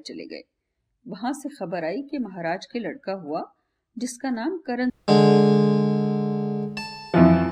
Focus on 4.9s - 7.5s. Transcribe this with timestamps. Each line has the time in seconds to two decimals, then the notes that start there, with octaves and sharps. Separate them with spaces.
5.08 D3 G#3
6.77 A5
7.14 F2 E3 F3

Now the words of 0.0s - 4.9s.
चले गए। वहाँ से खबर आई कि महाराज के लड़का हुआ, जिसका नाम करण